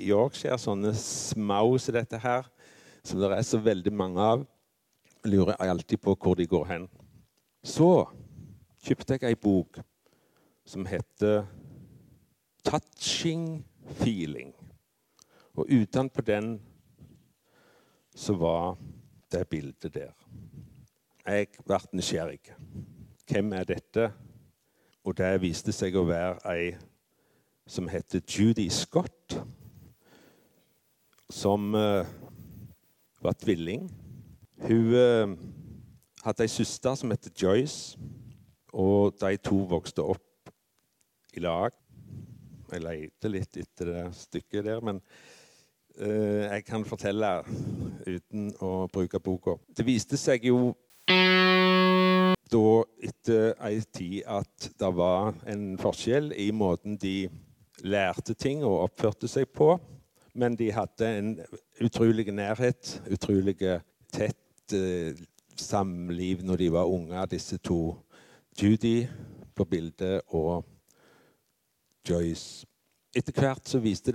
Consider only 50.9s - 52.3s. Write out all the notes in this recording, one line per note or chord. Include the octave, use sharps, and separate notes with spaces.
F#3